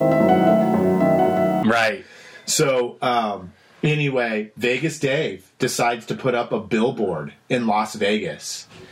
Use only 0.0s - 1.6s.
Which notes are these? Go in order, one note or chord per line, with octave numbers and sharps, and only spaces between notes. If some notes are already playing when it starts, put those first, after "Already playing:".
Already playing: D#3 G#3 C4 E4 C5 E5
E5
F#2
F#5
A3 E5
F#2
D#3 E5
F#5
F#2
E5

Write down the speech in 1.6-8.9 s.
Right. So, um, anyway, Vegas Dave decides to put up a billboard in Las Vegas,